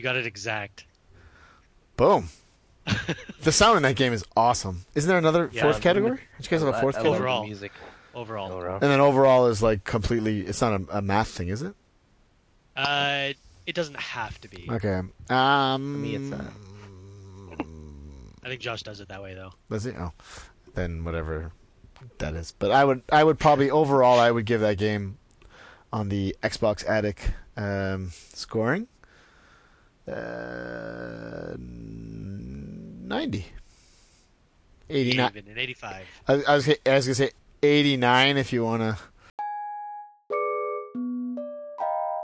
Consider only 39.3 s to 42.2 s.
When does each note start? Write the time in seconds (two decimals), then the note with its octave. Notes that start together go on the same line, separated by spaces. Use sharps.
39.39 G#5
40.30 G#4 B4 D5 D6 C#7
40.95 B3
41.37 D5
41.78 D#5 F5 G5 A#5 B5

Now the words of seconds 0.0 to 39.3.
got it exact. Boom. the sound in that game is awesome. Isn't there another Yeah, fourth category? love- Don't you guys have a I- fourth I love category? Overall. music. Overall. Overall. And then overall is like completely. It's not a, a math thing, is it? Uh, it doesn't have to be. Okay. Um. For me, it's not. I think Josh does it that way though. Does it? Oh, then whatever that is. But I would, I would probably overall, I would give that game on the Xbox Addict um, scoring uh, ninety. 89. Even an 85. I, I was, I was gonna say eighty-nine if you wanna,